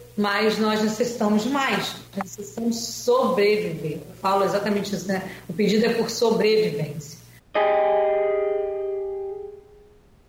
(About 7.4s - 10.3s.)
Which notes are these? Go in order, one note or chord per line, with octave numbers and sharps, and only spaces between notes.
G4 G#4 D#5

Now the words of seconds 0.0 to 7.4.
mas nós necessitamos mais, necessitamos sobreviver. Eu falo exatamente isso, né? O pedido é por sobrevivência.